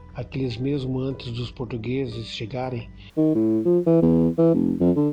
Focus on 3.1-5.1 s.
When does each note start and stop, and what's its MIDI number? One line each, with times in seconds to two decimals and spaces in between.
3.17 3.32 51
3.35 3.60 45
3.65 3.79 53
3.86 4.01 52
4.02 4.28 40
4.38 4.50 52
4.54 4.74 29
4.80 4.91 41
4.96 5.09 50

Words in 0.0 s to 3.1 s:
aqueles mesmo antes dos portugueses chegarem,